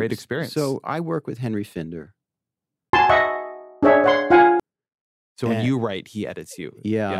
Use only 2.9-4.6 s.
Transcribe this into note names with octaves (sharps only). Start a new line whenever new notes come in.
F#4 G#5 A5 C6
D#5 E5 F#5 C#6
D4 G#4 C#5 E5
C#5 F#5 C6
F4 F5 F#5 G#5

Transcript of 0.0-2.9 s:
great experience. So I work with Henry Finder.